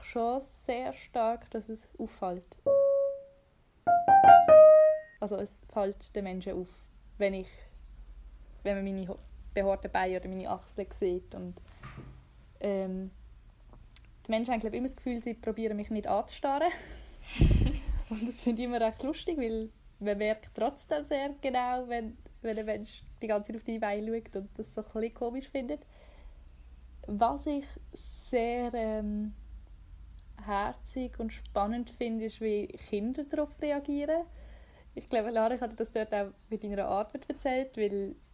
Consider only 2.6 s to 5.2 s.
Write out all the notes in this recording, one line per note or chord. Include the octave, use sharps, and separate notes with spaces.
C#5
F5
G5
G5
F5
D#5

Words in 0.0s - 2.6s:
schon sehr stark, dass es auffällt.